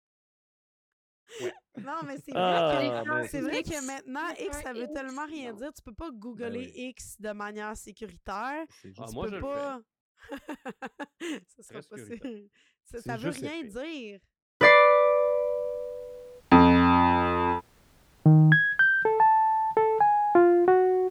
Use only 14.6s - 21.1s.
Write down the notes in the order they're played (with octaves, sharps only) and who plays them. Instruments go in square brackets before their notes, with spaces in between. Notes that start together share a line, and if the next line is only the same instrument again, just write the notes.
[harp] B4 D5 C7
[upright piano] F2
[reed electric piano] D#3
G#6
G6
A4
A5
A4
G#5
F4
F#4